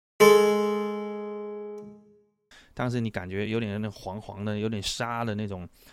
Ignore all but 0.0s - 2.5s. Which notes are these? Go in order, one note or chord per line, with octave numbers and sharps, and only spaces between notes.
G#3 A4